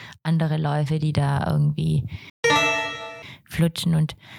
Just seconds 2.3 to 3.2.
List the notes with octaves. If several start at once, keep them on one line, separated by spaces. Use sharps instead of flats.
A#4
D4
E5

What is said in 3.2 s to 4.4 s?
flutschen. Und